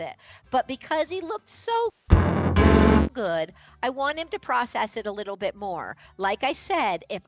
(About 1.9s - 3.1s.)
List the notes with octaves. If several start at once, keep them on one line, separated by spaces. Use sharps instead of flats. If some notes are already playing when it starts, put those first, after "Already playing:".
C2 F2 G#2
F#1 D2 G#3 A3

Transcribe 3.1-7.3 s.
good, I want him to process it a little bit more. Like I said, if